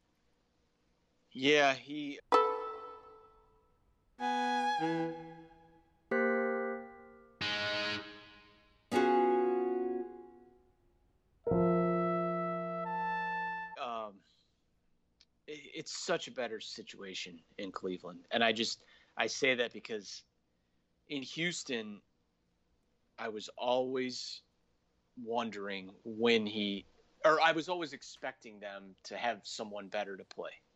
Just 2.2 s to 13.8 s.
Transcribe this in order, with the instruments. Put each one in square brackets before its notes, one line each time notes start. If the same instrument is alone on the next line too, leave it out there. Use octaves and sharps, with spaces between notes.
[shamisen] A4 B4
[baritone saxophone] B3 [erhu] G#5
[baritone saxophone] E3
[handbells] A#3 G4 A#4 C5 F#6 B6
[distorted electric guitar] G#3 D#4
[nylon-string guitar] B3 C#4 F4 F#4 G#4
[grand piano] F3 A#4 [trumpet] E5
[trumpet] A5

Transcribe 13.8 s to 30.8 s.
Um, it's such a better situation in Cleveland, and I just I say that because in Houston, I was always wondering when he, or I was always expecting them to have someone better to play.